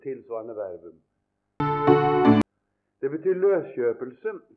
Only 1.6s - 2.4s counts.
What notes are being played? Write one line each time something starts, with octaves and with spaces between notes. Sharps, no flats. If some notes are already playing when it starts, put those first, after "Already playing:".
Already playing: D3 A4
D3 F#4
A2 D4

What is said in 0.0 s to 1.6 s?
tilsvarende verbum.